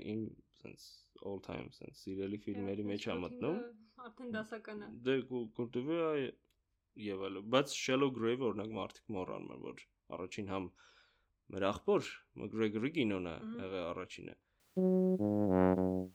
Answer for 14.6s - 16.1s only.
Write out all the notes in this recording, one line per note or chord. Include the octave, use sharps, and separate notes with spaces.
F#3
G#2
F#2
F#2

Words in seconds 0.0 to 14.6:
իմ sense all time sense սիրելի ֆիլմերի մեջ է մտնում։ Արդեն դասական է։ Դե կուլտիվը եւ այլ, բայց Shallow Grave օրինակ մարդիկ մոռանում են, որ առաջին համ մեր աղբոր McGregor-ի կինոն է եղել առաջինը